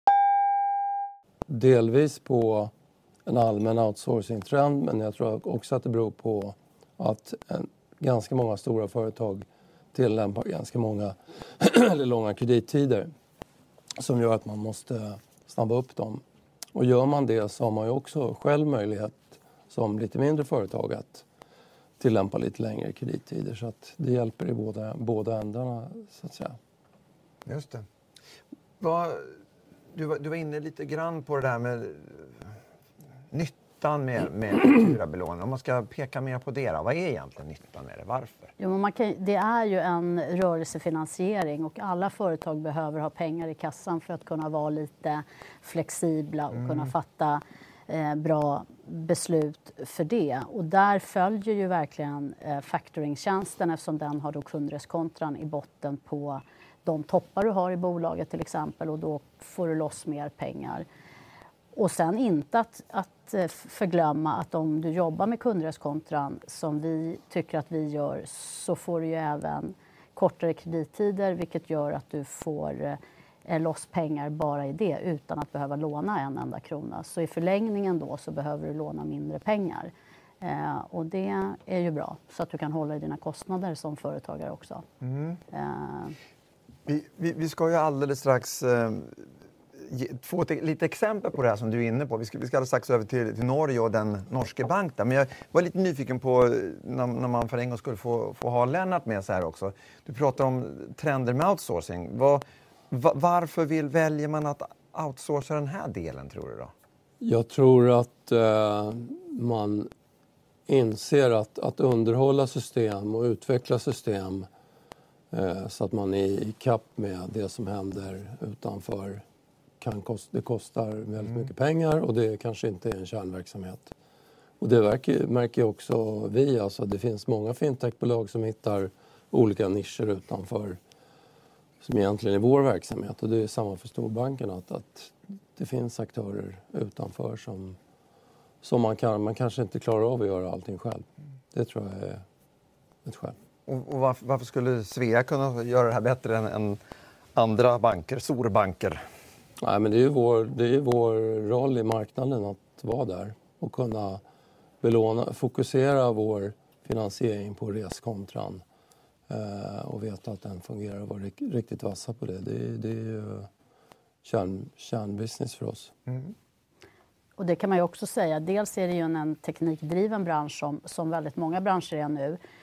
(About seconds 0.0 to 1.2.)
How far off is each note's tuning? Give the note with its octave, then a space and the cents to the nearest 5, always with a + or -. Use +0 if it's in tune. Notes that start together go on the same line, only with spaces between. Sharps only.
G5 +40